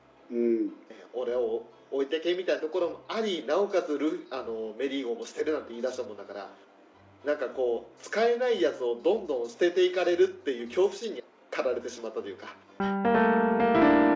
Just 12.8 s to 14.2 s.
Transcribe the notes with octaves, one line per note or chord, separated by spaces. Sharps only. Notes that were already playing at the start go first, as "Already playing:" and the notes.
Already playing: G3
A#3
A3
A#3
E4
D4